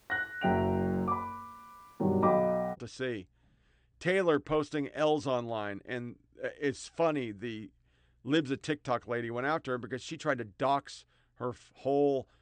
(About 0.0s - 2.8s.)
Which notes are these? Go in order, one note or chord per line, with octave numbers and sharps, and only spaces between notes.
F#6 A#6
F#1 F#2 E5 G5 D7 F7
B5 D6
G2 B2 D#3 F#3
B1 D#5 F5 G5 B5 D6